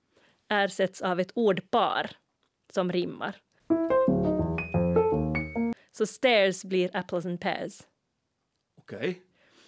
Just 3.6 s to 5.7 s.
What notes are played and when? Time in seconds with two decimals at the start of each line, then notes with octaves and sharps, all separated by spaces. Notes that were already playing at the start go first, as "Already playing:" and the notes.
3.70 E4
3.90 C5
4.08 D1
4.25 D#4
4.39 E2
4.58 D#7
4.74 F2
4.96 A4
5.12 D#2
5.35 C#7
5.56 A#3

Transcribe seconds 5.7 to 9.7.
Så stairs blir apples and pears. Okej.